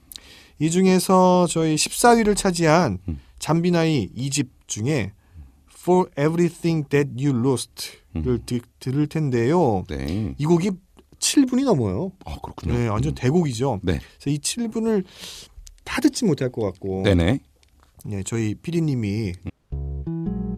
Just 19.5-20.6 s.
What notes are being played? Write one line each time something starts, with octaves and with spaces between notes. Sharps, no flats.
C#2
E3
A#1 F#3 G#3